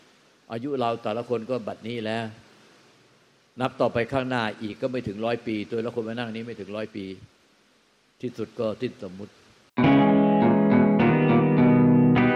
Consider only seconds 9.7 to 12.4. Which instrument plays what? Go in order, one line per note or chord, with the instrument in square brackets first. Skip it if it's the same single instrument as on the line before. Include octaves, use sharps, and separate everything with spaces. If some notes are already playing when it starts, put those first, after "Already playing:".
[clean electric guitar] B2
[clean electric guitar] C#3 [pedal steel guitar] E3 G#3 C#4
[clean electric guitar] A#2
B2
[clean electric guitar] A#2 [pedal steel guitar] D#3 G3 B3
[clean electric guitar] A#2
B2
[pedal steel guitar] B3 D#4 G4 B4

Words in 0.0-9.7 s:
อายุเราแต่ละคนก็บัดนี้แล้วนับต่อไปข้างหน้าอีกก็ไม่ถึงร้อยปี ตัวละคนมานั่งนี้ไม่ถึงร้อยปีที่สุดก็ทิ้นสมมุติ